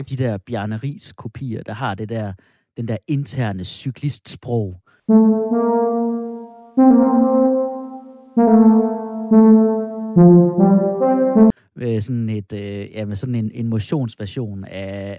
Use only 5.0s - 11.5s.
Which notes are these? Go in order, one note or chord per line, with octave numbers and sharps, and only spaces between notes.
A3
A#3
C4
A#3
C4
A#3
A3
A3
F3
G3
C4
A3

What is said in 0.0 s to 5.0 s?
De der Bjarne Ries kopier, der har det der, den der interne cyklistsprog.